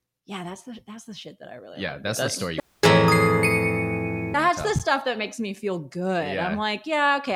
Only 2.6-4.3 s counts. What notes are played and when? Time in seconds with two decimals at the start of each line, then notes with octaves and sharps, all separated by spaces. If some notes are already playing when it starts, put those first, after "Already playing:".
2.83 F2 A2 E3 G#4 A#5
3.08 D#6 C7
3.43 C#7 D#7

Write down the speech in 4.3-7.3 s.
wanna That's the stuff that makes me feel good. Yeah. I'm like, yeah, okay.